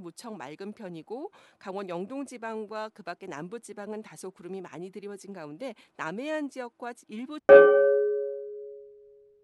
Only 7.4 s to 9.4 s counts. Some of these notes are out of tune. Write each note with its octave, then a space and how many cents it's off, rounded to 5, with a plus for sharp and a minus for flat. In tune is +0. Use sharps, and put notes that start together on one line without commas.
G#4 +0 C#5 +0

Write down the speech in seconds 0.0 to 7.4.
무척 맑은 편이고 강원 영동 지방과 그 밖에 남부 지방은 다소 구름이 많이 드리워진 가운데 남해안 지역과 일부